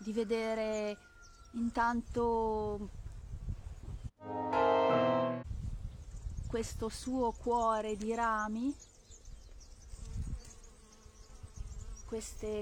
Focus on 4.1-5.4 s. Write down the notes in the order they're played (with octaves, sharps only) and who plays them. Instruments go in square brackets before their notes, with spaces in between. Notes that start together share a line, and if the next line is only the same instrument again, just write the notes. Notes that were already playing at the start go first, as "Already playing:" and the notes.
[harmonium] F2 G#2 D#4
[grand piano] A#4 G#5 A5 [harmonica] C5 E5
[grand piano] B2 E3 E6
[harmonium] C#5